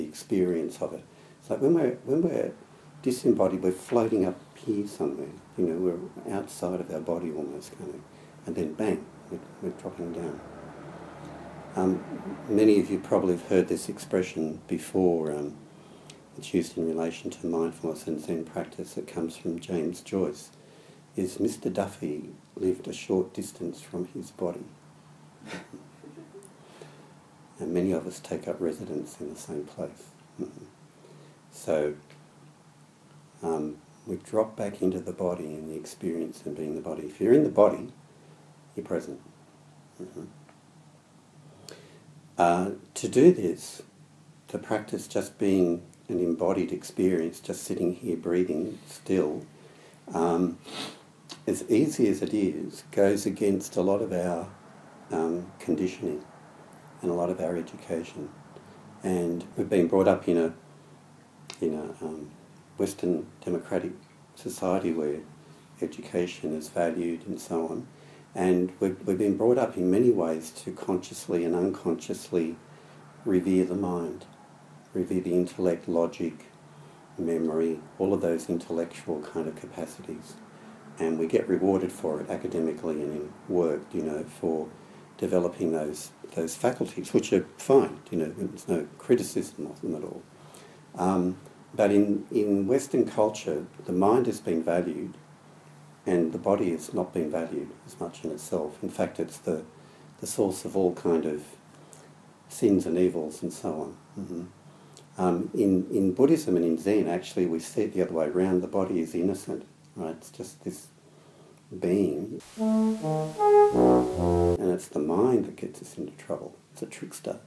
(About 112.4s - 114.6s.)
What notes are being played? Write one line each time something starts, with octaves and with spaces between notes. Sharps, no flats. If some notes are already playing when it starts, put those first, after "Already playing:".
A3
D#3
G#4
B1
F2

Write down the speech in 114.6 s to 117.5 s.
and it's the mind that gets us into trouble. It's a trickster.